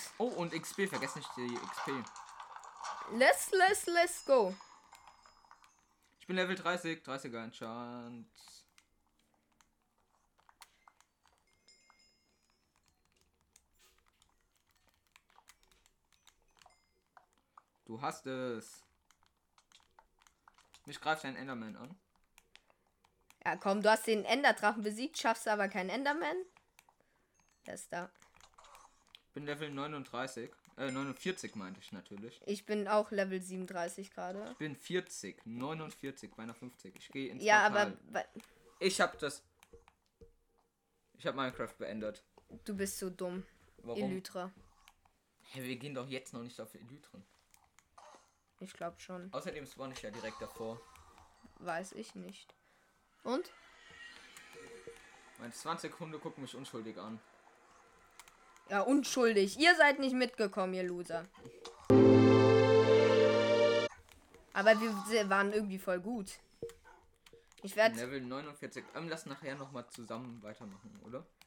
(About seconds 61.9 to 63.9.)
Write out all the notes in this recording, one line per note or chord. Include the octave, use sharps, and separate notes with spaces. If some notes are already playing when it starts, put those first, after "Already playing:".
Already playing: A2 A3 C4 G4 A4 C5
A4 C5
A#4 D5
A#4 D5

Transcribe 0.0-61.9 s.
Oh, und XP, vergesst nicht die XP. Let's, let's, let's go. Ich bin Level 30, 30er Enchant. Du hast es. Mich greift ein Enderman an. Ja, komm, du hast den Enderdrachen besiegt, schaffst aber keinen Enderman. Der ist da. Bin Level 39. Äh, 49 meinte ich natürlich. Ich bin auch Level 37 gerade. Ich bin 40, 49, beinahe 50. Ich gehe ins Ja, Portal. aber Ich hab das. Ich hab Minecraft beendet. du bist so dumm. Warum? Elytra. Hä, wir gehen doch jetzt noch nicht auf Elytren. Ich glaube schon. Außerdem spawn ich ja direkt davor. Weiß ich nicht. Und? Meine 20 Hunde gucken mich unschuldig an. Ja, unschuldig. Ihr seid nicht mitgekommen, ihr Loser.